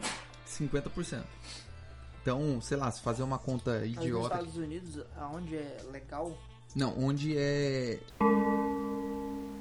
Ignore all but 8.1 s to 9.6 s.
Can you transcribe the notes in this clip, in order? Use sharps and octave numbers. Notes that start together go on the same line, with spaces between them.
G#3 C#4 A#4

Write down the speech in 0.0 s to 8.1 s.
50%. Então, sei lá, se fazer uma conta idiota. Nos Estados Unidos, aonde é legal? Não, onde é